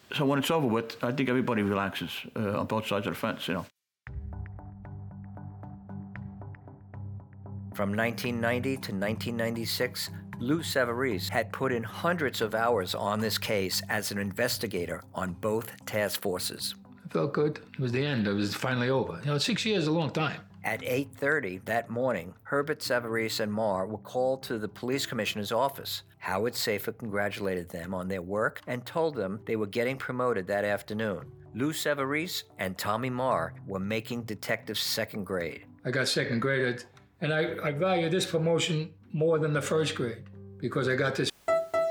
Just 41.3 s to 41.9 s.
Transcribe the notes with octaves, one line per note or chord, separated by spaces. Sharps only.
E5
E5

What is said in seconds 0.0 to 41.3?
So when it's over with, I think everybody relaxes uh, on both sides of the fence, you know. From 1990 to 1996, Lou Savarese had put in hundreds of hours on this case as an investigator on both task forces. It felt good. It was the end. It was finally over. You know, six years is a long time. At 8:30 that morning, Herbert Savarese and Marr were called to the police commissioner's office. Howard Safir congratulated them on their work and told them they were getting promoted that afternoon. Lou Savarese and Tommy Marr were making detectives second grade. I got second graded, and I, I value this promotion more than the first grade because I got this